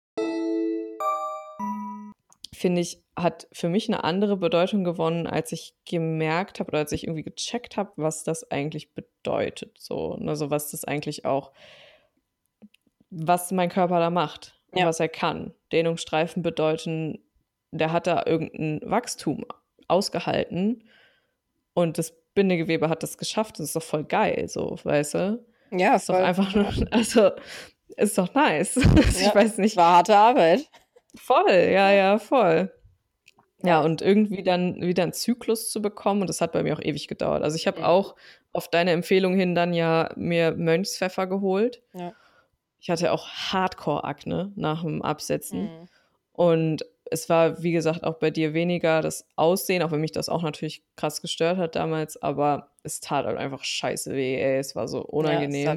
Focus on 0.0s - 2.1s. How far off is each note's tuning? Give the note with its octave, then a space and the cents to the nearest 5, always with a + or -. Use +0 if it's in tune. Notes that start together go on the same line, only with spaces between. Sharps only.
E4 +0 A4 -10 E5 +0
D#5 +0 G5 -5 D6 +0
G#3 +15 B5 -10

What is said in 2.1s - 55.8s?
finde ich, hat für mich eine andere Bedeutung gewonnen, als ich gemerkt habe oder als ich irgendwie gecheckt habe, was das eigentlich bedeutet. So, also was das eigentlich auch, was mein Körper da macht und Ja. was er kann. Dehnungsstreifen bedeuten, der hat da irgendein Wachstum ausgehalten und das Bindegewebe hat das geschafft. Das ist doch voll geil, so, weißt du? Ja, Ist doch einfach nur, also, ist doch nice. ich Ja, weiß nicht. War harte Arbeit. Voll, ja, ja, voll. Ja, und irgendwie dann wieder einen Zyklus zu bekommen, und das hat bei mir auch ewig gedauert. Also ich habe Mhm. auch auf deine Empfehlung hin dann ja mir Mönchspfeffer geholt. Ja. Ich hatte auch Hardcore-Akne nach dem Absetzen. Mhm. Und es war, wie gesagt, auch bei dir weniger das Aussehen, auch wenn mich das auch natürlich krass gestört hat damals, aber es tat halt einfach scheiße weh, ey. Es war so Ja, es unangenehm.